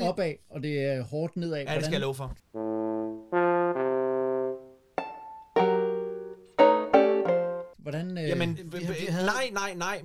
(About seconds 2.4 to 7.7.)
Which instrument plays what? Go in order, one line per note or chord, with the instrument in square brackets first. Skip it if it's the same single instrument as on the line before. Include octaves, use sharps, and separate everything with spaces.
[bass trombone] A2
F3
C3
[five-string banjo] A5
F#3 G4 A#4
A3 D#4 B4 C#5 A#5
A3 C#4 G4 A4 D5
F3 C5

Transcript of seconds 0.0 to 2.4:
opad, og det er hårdt nedad. Ja, det skal jeg love for.